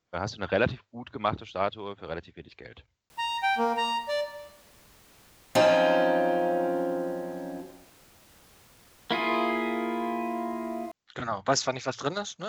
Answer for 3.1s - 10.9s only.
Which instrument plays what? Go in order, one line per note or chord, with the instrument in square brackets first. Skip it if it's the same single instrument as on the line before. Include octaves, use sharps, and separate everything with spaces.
[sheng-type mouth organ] A#5
G5
A#3
A#5
D5
[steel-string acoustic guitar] F#2 F3 C4 C#4 D#4 F4
[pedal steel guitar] A#3 E4 F4 G#4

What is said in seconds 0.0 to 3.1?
Da hast du eine relativ gut gemachte Statue für relativ wenig Geld.